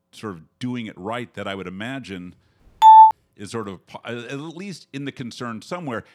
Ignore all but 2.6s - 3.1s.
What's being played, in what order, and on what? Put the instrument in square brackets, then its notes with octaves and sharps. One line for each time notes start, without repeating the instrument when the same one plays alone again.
[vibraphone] A5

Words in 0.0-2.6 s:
sort of doing it right that I would imagine